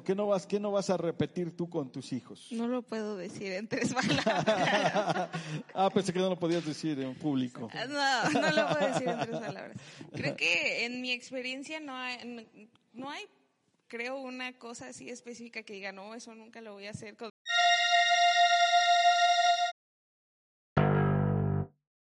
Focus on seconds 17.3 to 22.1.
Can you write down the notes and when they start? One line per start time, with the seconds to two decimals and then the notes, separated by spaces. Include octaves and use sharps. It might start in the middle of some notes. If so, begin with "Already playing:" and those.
17.45 F5 A#6
20.77 G1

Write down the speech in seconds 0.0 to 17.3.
¿Qué no vas, qué no vas a repetir tú con tus hijos? No lo puedo decir en tres palabras. ah, pensé que no lo podías decir en público. No, no lo puedo decir en tres palabras. Creo que en mi experiencia no hay, no hay, creo, una cosa así específica que diga, no, eso nunca lo voy a hacer con